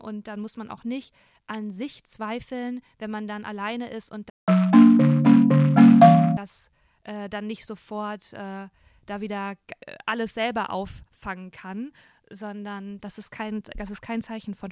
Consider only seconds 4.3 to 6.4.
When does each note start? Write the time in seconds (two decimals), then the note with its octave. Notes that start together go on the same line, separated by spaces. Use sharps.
4.48 F#3
4.73 A#3 D4
4.99 D3
5.25 G3 A#3 C#4
5.50 D3
5.77 G3 A#3 C#4
6.01 E3 F5